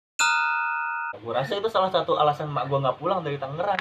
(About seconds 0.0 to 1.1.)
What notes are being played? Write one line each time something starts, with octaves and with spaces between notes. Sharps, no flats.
A#5 D#6 F6 F#6 D#7 E7